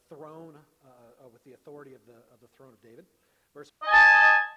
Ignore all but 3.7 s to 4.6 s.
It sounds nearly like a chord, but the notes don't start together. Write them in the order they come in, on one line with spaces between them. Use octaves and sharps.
D#5 G#5 A5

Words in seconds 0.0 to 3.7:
throne, uh, uh, with the authority of the, of the throne of David. Verse